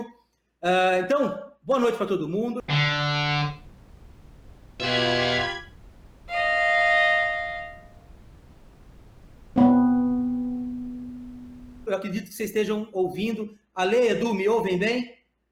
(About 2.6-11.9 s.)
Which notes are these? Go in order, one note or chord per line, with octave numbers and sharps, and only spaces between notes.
D3
B2 F4 G4 E5 F#5 B5 G#6
D#5 F5
B3 C4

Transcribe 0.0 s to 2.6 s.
Uh, então, boa noite para todo mundo.